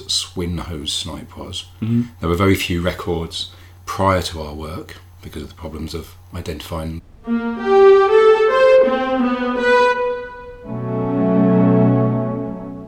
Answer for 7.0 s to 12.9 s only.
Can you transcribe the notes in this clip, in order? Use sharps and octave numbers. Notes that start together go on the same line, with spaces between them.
A#3
G4
A4
C5
C4
B3
B4
B2 F#3 A3 C#4